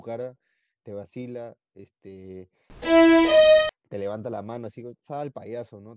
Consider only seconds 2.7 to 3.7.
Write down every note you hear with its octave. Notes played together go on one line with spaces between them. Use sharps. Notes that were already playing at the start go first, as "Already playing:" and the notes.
E4
D#5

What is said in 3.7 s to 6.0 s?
te levanta la mano así, sal payaso, ¿no?